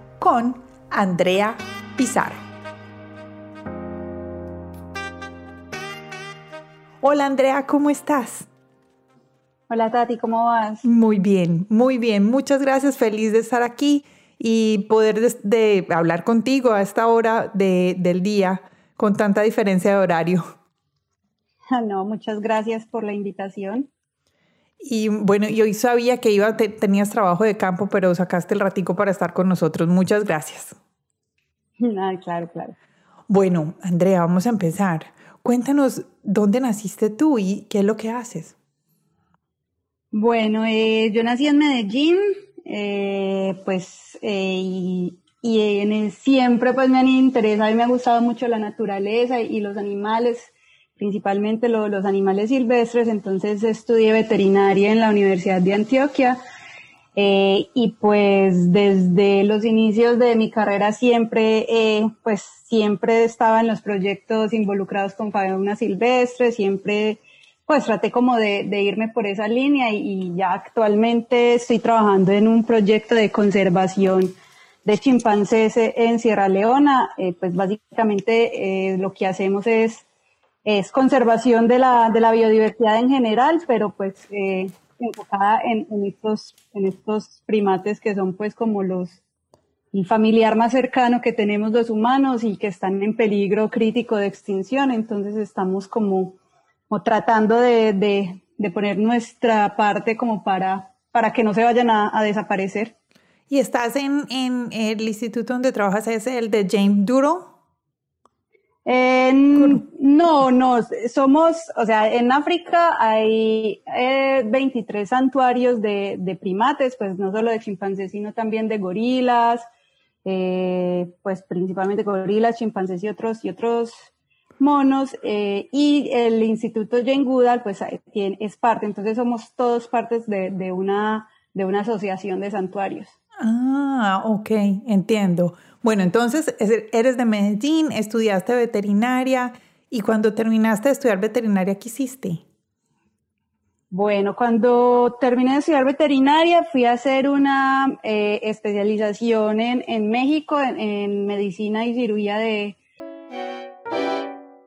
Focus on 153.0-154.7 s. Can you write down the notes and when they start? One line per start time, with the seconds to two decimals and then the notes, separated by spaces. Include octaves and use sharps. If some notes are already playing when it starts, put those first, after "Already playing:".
Already playing: C#4 E4
153.31 B3 F#4 C#5 G5
153.85 A#4
153.91 C#4 E4 F#4 G4 B4 D5 G5
154.07 E4 G4